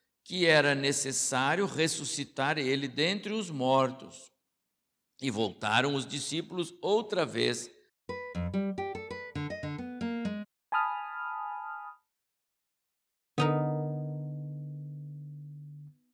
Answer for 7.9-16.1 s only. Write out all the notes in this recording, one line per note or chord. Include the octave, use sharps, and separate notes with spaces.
B4
F2
G3
G4
A4
B4
D3
D#5
D3
B3
A#3
G#3
G#5 A5 B5 D#6 F6
D3 B3 D#4 A#4